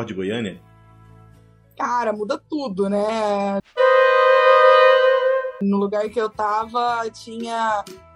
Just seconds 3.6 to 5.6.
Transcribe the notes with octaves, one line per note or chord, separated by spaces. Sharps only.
B4 C5 D#5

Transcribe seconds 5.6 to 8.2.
No lugar que eu tava, tinha